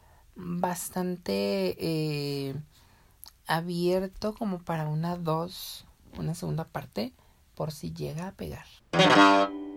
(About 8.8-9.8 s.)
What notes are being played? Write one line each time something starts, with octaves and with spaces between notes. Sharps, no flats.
E2
F#3
G2
B2
G2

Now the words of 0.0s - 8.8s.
bastante eh, abierto como para una dos, una segunda parte, por si llega a pegar,